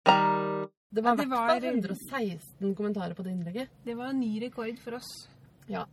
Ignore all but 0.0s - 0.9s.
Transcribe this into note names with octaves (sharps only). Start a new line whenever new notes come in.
D#3 G3 A#5